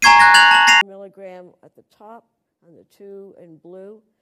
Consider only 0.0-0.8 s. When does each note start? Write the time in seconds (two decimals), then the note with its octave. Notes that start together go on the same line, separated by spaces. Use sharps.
0.02 G#5 A#5 C#6 G#6 C7 D#7
0.19 F#6 G#6 A#6
0.34 F#6 G#6 A6 F7 F#7
0.51 A5 F#7
0.67 A6 A#6 C7 D#7 F7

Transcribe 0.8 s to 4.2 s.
milligram at the top and the two in blue